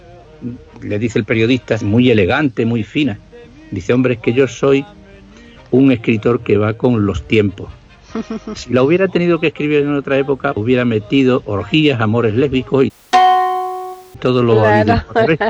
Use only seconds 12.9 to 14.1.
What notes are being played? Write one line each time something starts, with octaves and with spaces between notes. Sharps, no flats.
F#4 C6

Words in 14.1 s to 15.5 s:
todo lo Claro.